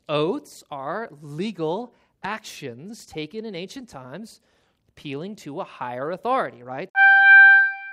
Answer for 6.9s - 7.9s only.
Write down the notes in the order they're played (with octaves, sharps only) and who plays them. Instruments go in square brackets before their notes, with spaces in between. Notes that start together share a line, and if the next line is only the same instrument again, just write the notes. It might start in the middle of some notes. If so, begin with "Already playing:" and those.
[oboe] G5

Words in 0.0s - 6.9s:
Oaths are legal actions taken in ancient times appealing to a higher authority, right?